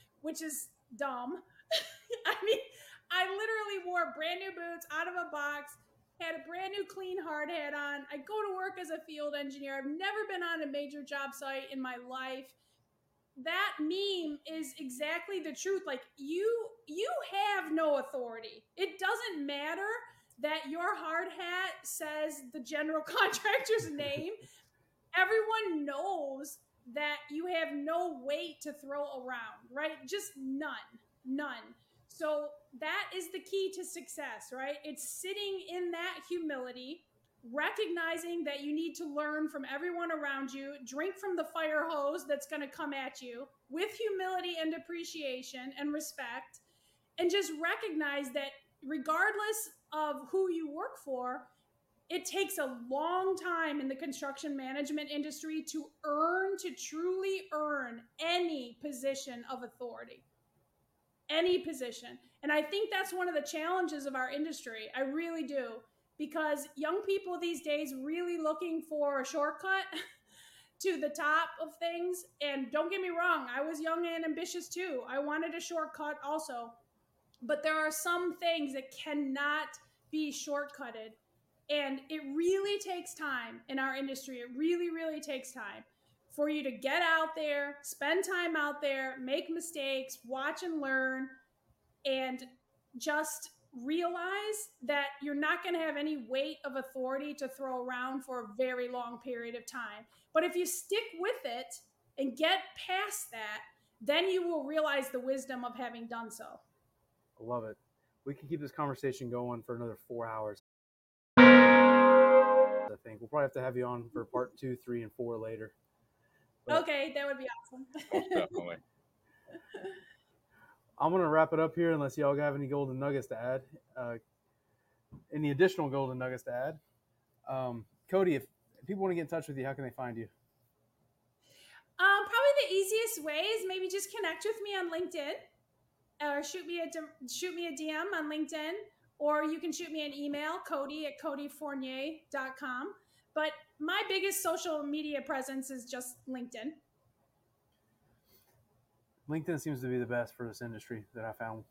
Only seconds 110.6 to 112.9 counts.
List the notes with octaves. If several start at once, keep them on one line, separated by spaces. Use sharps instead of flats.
G#3 B3 C#4 A#4 C5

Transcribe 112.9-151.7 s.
I think we'll probably have to have you on for part two, three, and four later. But okay, that would be awesome. definitely. I'm gonna wrap it up here, unless y'all have any golden nuggets to add. Uh, any additional golden nuggets to add? Um, Coty, if people want to get in touch with you, how can they find you? Um, probably the easiest way is maybe just connect with me on LinkedIn, or shoot me a shoot me a DM on LinkedIn or you can shoot me an email, Coty at cotyfournier.com. But my biggest social media presence is just LinkedIn. LinkedIn seems to be the best for this industry that I found.